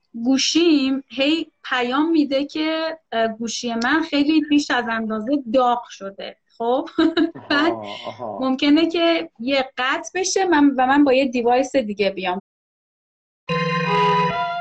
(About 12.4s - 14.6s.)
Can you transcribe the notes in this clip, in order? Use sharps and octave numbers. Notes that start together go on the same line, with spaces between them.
D#3 F3 B4 C6
G#4 B5
F5